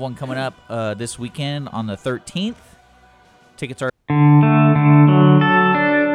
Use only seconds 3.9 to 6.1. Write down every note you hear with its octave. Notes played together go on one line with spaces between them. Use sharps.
D3
A3
D3
F#3
A4
D4